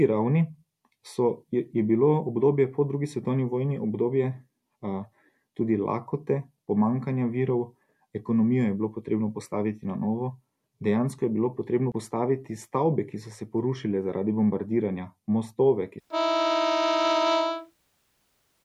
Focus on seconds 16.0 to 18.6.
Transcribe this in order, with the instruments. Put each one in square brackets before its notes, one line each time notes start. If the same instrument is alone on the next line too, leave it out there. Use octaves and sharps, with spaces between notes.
[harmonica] D#4 E4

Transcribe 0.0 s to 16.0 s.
ravni so, je, je bilo obdobje po drugi svetovni vojni obdobje a, tudi lakote, pomankanja virov, ekonomijo je bilo potrebno postaviti na novo, dejansko je bilo potrebno postaviti stavbe, ki so se porušile zaradi bombardiranja, mostove, ki